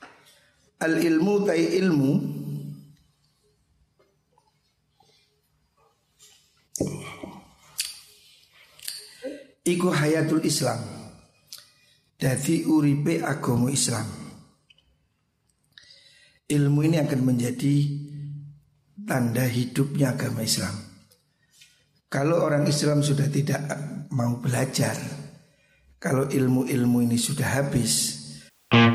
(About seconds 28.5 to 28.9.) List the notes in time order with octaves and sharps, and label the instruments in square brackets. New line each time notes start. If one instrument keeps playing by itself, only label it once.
[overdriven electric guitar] A#2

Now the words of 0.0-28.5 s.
Al-ilmu tai ilmu Iku hayatul Islam Dadi uripe agama Islam. Ilmu ini akan menjadi tanda hidupnya agama Islam. Kalau orang Islam sudah tidak mau belajar Kalau ilmu-ilmu ini sudah habis